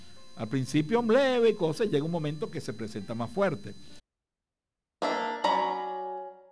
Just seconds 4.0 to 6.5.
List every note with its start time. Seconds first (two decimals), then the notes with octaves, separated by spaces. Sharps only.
5.02 A#3 D4 E5
5.44 F#3 C#4 D5 A#5 B5